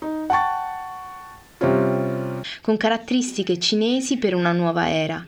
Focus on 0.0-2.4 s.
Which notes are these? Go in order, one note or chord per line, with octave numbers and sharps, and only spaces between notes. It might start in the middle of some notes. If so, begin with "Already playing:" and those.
D#4
F#5 G5 A5 C#6 A6
C3 G3 C4 C#4 F4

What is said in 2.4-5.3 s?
con caratteristiche cinesi per una nuova era.